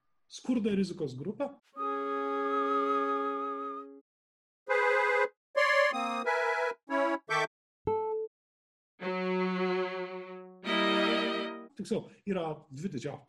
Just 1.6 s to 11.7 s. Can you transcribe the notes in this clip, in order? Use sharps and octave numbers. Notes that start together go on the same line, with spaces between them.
C#4 G#4 D#6
G#4 B4 C5
C#5 D5 C6
A#3 C4 D#6
A#4 B4 E5 G#5
C#4 E4 C#5
D#3 A4 E5 C#6 D6 G6
A4
F#3
G3 A#3 E4 A#4 D#5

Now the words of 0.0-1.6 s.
skurdo rizikos grupė?